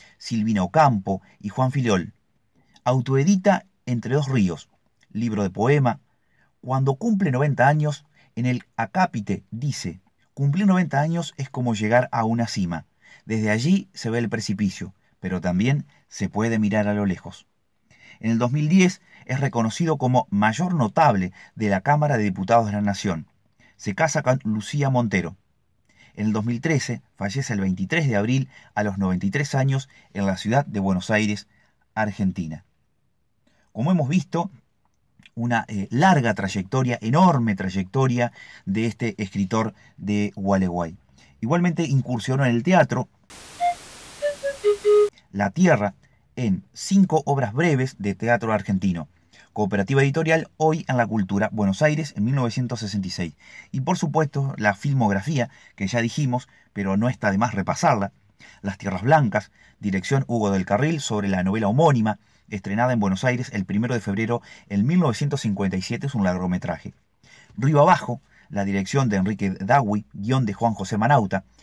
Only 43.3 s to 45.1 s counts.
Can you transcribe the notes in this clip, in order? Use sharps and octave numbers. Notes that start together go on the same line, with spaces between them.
F5
D5
C#5
G#4
G#4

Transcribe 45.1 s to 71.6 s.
La Tierra, en cinco obras breves de teatro argentino. Cooperativa Editorial, hoy en la Cultura, Buenos Aires, en 1966. Y por supuesto, la filmografía, que ya dijimos, pero no está de más repasarla. Las Tierras Blancas, dirección Hugo del Carril sobre la novela homónima, estrenada en Buenos Aires el 1 de febrero en 1957, es un largometraje. Río Abajo, la dirección de Enrique Dawi, guion de Juan José Manauta,